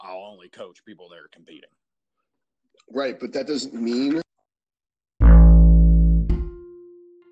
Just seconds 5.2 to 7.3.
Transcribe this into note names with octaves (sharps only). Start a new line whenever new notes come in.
A1
F4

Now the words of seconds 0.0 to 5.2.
I'll only coach people that are competing. Right, but that doesn't mean